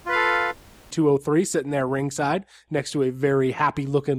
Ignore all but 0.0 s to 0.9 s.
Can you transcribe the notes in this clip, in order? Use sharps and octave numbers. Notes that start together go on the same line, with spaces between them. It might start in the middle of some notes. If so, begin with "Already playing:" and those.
F4 A4 B4 F5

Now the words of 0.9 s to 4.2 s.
203, sitting there ringside next to a very happy looking